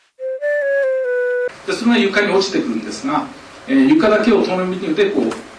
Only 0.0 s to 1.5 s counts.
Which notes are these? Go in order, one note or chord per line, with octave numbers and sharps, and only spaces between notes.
C5
D5
C#5
C5
B4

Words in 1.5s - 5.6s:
でそれが床に落ちてくるんですが、えー、床だけを透明ビニールでこ